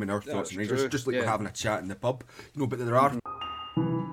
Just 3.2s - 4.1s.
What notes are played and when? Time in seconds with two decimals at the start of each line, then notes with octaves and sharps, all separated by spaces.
3.26 D#6
3.41 F7
3.77 E3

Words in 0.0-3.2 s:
and our thoughts and Rangers, just like yeah. we're having a chat in the pub, you know. But there are mm-hmm.